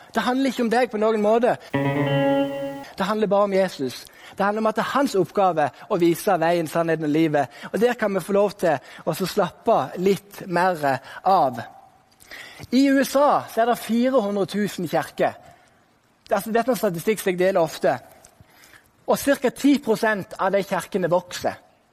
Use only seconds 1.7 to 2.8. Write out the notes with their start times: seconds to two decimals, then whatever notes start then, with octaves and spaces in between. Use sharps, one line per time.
1.74 C#3
1.85 C#3
1.96 D3
2.06 C#4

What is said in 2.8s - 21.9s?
Det handler bare om Jesus. Det handler om at det er hans oppgave å vise veien, sannheten og livet. Og Der kan vi få lov til å slappe litt mer av. I USA er det 400 000 kirker. Altså, dette er en statistikk som jeg deler ofte. Og ca. 10% av de kirkene vokser.